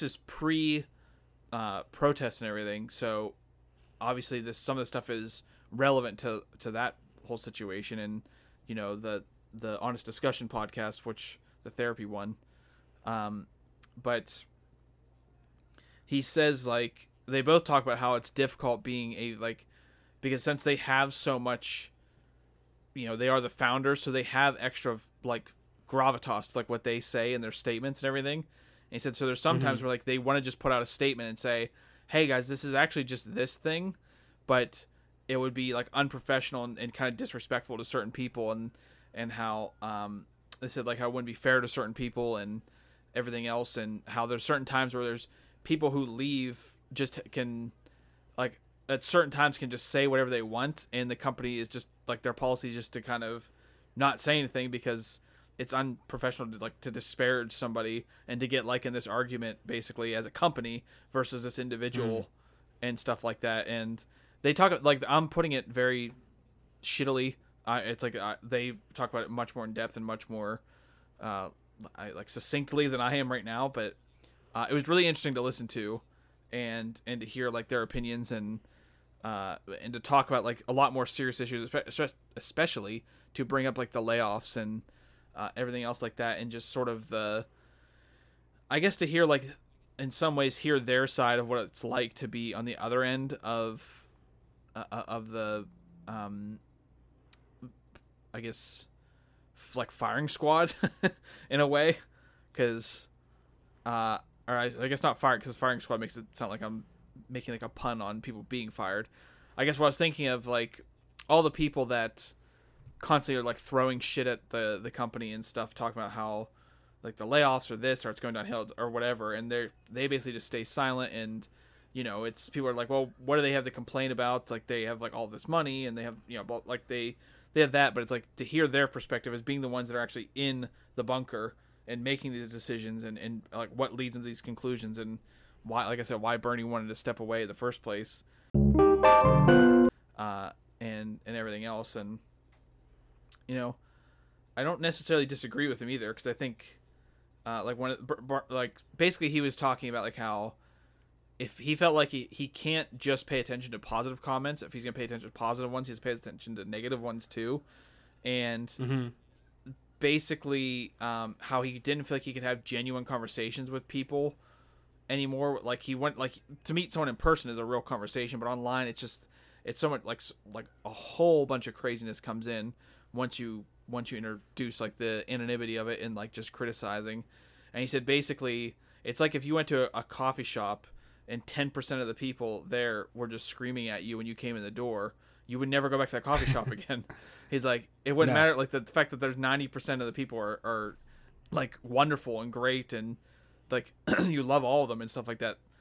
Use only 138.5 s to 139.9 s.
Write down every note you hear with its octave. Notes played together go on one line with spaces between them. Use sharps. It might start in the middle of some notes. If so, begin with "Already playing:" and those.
C#2
D#4 G4
C5 D#5 A5 D6
B1 D3 C6
B3 F4 C5 F#6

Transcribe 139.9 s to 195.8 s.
uh and and everything else. And you know I don't necessarily disagree with him either because I think uh, like one like basically he was talking about like how if he felt like he, he can't just pay attention to positive comments if he's gonna pay attention to positive ones he has to pay attention to negative ones too and Mm-hmm. basically um, how he didn't feel like he could have genuine conversations with people anymore. Like he went like to meet someone in person is a real conversation, but online it's just it's so much like like a whole bunch of craziness comes in once you once you introduce like the anonymity of it and like just criticizing. And he said basically it's like if you went to a, a coffee shop and 10% of the people there were just screaming at you when you came in the door you would never go back to that coffee shop again he's like it wouldn't No. matter like the fact that there's 90% of the people are, are like wonderful and great and like you love all of them and stuff like that